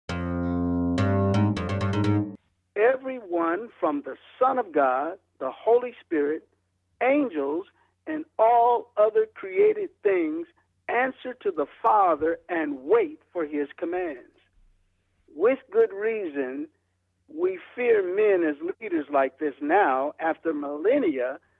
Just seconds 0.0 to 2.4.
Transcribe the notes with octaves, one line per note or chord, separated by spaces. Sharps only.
F2
G2
G#2
F2
G2
G2
G#2
G#2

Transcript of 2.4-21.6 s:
everyone from the Son of God, the Holy Spirit, angels, and all other created things answer to the Father and wait for his commands. With good reason, we fear men as leaders like this now after millennia